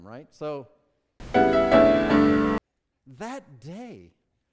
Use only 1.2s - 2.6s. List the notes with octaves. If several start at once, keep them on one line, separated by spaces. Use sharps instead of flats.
C#3 G3 B3 E4 F#5
E5
E2 D3 A3 C#4 E4 E5
G2 D3 A3 D4